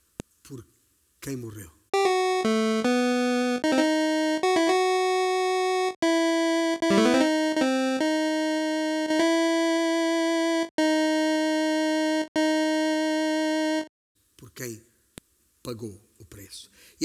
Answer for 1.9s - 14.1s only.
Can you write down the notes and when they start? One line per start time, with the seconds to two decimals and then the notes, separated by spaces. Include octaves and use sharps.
1.94 G4
2.05 F#4
2.45 A3
2.85 B3
3.64 D#4
3.72 C4
3.78 D#4
4.43 F#4
4.56 E4
4.68 F#4
6.02 E4
6.82 E4
6.90 G3
6.98 A3
7.05 B3
7.14 C4
7.21 D#4
7.56 D#4
7.61 C4
8.01 D#4
9.09 D#4
9.19 E4
10.78 D#4
12.37 D#4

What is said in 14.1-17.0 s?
por quem pagou o preço. E